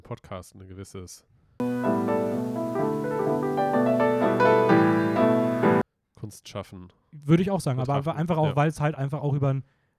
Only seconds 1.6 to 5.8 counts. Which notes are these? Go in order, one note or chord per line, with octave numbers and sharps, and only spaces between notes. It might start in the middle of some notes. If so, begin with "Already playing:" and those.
Already playing: B2 B3 B4
A2 G3 B3 B4 E5
A4 D5
B2 A3
E4
G4
D3 A3 E4
B4
A4
G4
D3 B3 E4
G4
D5 G5
B2 A3 D5
E5
A4 D5
B2 G3 B3 E4 A4
B4
E4 A4
A2 E3 G3 G4
B2 A3 E4
A2 E3 G3 B3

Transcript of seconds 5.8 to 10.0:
Kunstschaffen. Würde ich auch sagen, aber Betrachten, einfach auch, ja. weil es halt einfach auch über einen